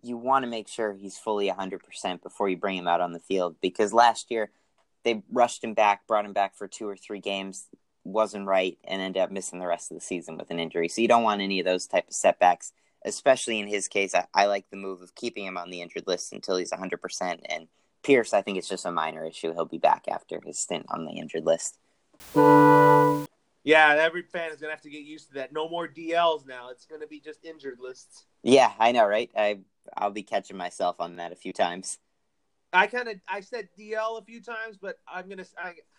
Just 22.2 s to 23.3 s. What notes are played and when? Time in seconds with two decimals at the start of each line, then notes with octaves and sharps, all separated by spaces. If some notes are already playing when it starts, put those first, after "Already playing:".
22.36 D3 D4 A4 B4